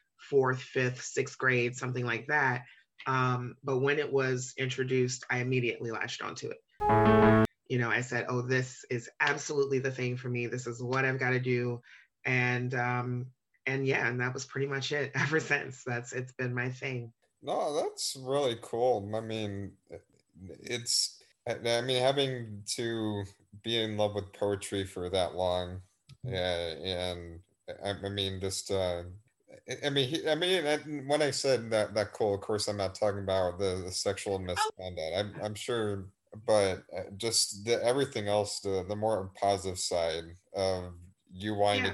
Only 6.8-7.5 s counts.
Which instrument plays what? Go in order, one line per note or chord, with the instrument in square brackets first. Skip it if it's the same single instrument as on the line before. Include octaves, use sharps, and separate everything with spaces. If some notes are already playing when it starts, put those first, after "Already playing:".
Already playing: [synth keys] G#4 G#5
[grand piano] A2
A3
A2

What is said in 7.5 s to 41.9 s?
You know, I said, oh, this is absolutely the thing for me. This is what I've got to do. And um, and yeah, and that was pretty much it ever since. That's it's been my thing. No, that's really cool. I mean, it's I mean, having to be in love with poetry for that long, yeah, and I, I mean, just uh, I mean, he, I mean, when I said that that cool, of course, I'm not talking about the, the sexual misconduct. I'm I'm sure, but uh, just the everything else, the the more positive side of you wanting yeah.